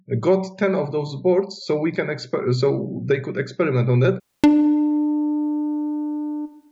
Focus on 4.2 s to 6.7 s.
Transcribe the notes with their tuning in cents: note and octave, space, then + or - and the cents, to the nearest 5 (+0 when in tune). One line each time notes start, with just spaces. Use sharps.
D4 +30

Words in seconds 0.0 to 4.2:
got 10 of those boards so we can exper- so they could experiment on that.